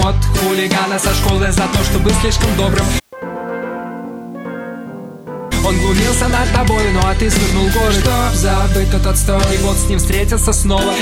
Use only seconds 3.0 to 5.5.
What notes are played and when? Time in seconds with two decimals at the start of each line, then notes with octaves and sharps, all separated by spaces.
3.13 C5
3.22 F3 A#3 C#4 A4 B4
3.35 A#4 C5
3.49 A#4 C5
3.63 F3 A#3 C#4 A4 B4
4.04 F3 A#3 C#4
4.35 C#5
4.45 F3 A#3 C#4 A#4 C5
4.86 D#3 G3 B3
5.27 D#3 G3 B3 A4 B4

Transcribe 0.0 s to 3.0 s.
От хулигана со школы за то, что был слишком добрым.